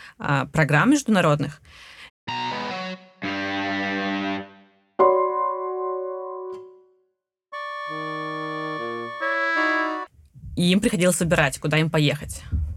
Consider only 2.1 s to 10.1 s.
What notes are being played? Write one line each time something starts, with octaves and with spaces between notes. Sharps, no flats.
B2 A#5
G#3 B3
F#3
G2 G3
F#4 C#5 D5 B5 C6
D5 C#6
D#3
A#2
E4 C#5
D#4 F#4 D5 B5